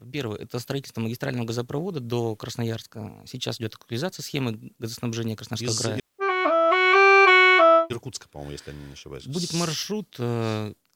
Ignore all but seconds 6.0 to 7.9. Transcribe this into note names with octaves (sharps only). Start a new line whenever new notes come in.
G4
F#4
D4
E4
F#4
G4
F#4
E4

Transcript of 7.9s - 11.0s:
Иркутска, по-моему, если я не ошибаюсь. Будет маршрут э,